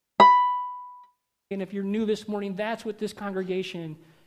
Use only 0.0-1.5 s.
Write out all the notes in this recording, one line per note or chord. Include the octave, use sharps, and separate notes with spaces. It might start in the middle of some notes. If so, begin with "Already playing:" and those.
B5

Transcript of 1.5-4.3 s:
And if you're new this morning, that's what this congregation